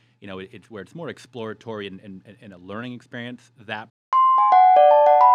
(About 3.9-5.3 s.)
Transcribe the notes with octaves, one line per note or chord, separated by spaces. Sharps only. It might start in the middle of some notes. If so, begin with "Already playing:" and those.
C6
G#5
F#5
D5
A5
F#5
B5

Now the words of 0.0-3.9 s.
you know, it, it's where it's more exploratory and, and, and a learning experience, that